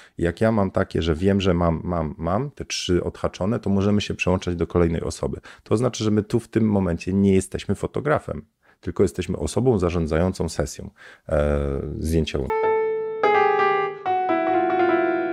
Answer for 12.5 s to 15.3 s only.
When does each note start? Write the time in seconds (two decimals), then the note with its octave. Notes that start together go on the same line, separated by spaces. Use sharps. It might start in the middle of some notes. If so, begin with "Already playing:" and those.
Already playing: A4
12.63 A4
13.23 G#4
13.34 G4
13.59 G4
14.06 F#4
14.29 E4
14.47 F#4
14.54 F4
14.70 F#4
14.79 F4
14.89 E4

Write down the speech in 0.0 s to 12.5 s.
Jak ja mam takie, że wiem, że mam, mam, mam te trzy odhaczone, to możemy się przełączać do kolejnej osoby. To znaczy, że my tu w tym momencie nie jesteśmy fotografem tylko jesteśmy osobą zarządzającą sesją e, zdjęciową,